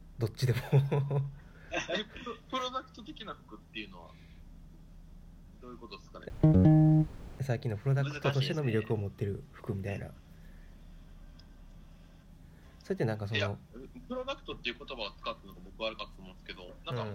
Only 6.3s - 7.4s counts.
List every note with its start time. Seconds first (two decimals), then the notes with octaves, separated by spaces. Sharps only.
6.43 D#3
6.54 F#2
6.65 D#3